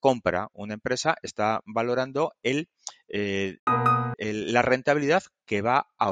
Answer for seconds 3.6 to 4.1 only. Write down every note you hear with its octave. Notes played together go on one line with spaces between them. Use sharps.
B2 A#3 D#6
D#6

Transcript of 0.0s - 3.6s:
compra una empresa, está valorando el eh,